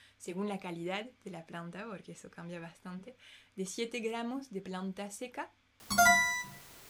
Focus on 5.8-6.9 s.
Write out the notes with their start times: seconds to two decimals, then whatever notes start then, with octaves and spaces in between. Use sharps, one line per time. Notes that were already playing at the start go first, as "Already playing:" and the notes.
5.91 C#6
5.98 F5
6.05 B5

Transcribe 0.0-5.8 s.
según la calidad de la planta, porque eso cambia bastante, de 7 gramos de planta seca